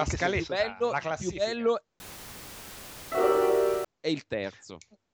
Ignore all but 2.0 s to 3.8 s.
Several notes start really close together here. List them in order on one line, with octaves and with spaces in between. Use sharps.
E5 F#4 A#4 G4 D5